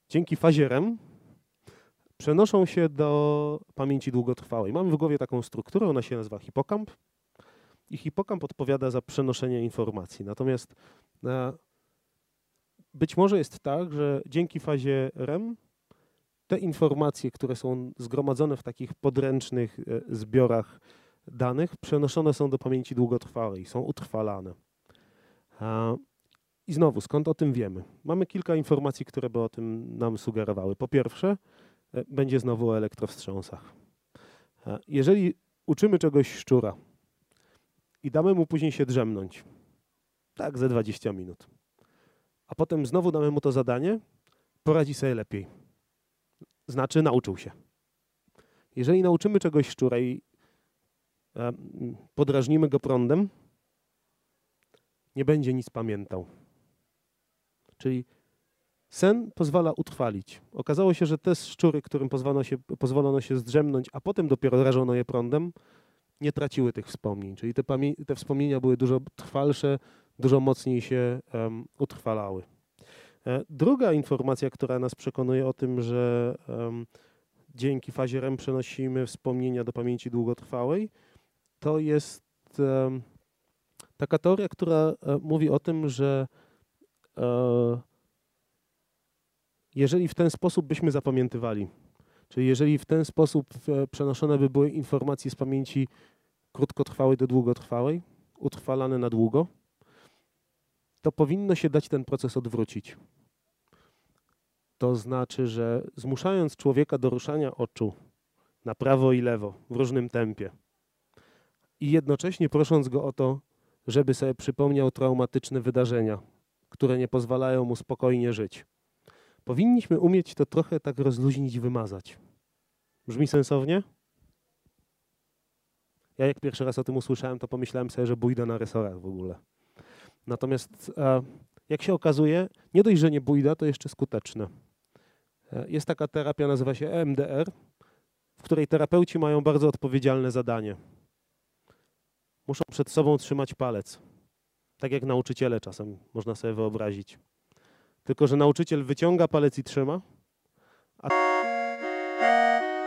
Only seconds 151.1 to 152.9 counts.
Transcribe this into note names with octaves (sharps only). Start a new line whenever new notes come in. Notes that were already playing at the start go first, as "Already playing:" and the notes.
Already playing: D#4 F#4 C#5 F5
A#3
D#4 F#4
A#3 D#5 F#5
D#4 F#4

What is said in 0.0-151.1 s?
dzięki fazie REM, przenoszą się do pamięci długotrwałej. Mamy w głowie taką strukturę, ona się nazywa hipokamp i hipokamp odpowiada za przenoszenie informacji. Natomiast e, być może jest tak, że dzięki fazie REM te informacje, które są zgromadzone w takich podręcznych e, zbiorach danych, przenoszone są do pamięci długotrwałej, są utrwalane. I znowu, skąd o tym wiemy? Mamy kilka informacji, które by o tym nam sugerowały. Po pierwsze, e, będzie znowu o elektrowstrząsach. Jeżeli uczymy czegoś szczura, i damy mu później się drzemnąć. Tak, ze 20 minut. A potem znowu damy mu to zadanie, poradzi sobie lepiej. Znaczy, nauczył się. Jeżeli nauczymy czegoś szczura i podrażnimy go prądem, nie będzie nic pamiętał. Czyli sen pozwala utrwalić. Okazało się, że te szczury, którym pozwolono się, pozwolono się zdrzemnąć, a potem dopiero rażono je prądem, nie traciły tych wspomnień, czyli te, te wspomnienia były dużo trwalsze, dużo mocniej się um, utrwalały. E, druga informacja, która nas przekonuje o tym, że um, dzięki fazie REM przenosimy wspomnienia do pamięci długotrwałej, to jest um, taka teoria, która e, mówi o tym, że e, jeżeli w ten sposób byśmy zapamiętywali, czyli jeżeli w ten sposób przenoszone by były informacje z pamięci krótkotrwałej do długotrwałej, utrwalane na długo, to powinno się dać ten proces odwrócić. To znaczy, że zmuszając człowieka do ruszania oczu na prawo i lewo w różnym tempie i jednocześnie prosząc go o to, żeby sobie przypomniał traumatyczne wydarzenia, które nie pozwalają mu spokojnie żyć. Powinniśmy umieć to trochę tak rozluźnić i wymazać. Brzmi sensownie? Ja jak pierwszy raz o tym usłyszałem, to pomyślałem sobie, że bójdę na resorach w ogóle. Natomiast e, jak się okazuje, nie dość, że nie bójda, to jeszcze skuteczne. E, jest taka terapia, nazywa się EMDR, w której terapeuci mają bardzo odpowiedzialne zadanie. Muszą przed sobą trzymać palec. Tak jak nauczyciele czasem, można sobie wyobrazić. Tylko, że nauczyciel wyciąga palec i trzyma, a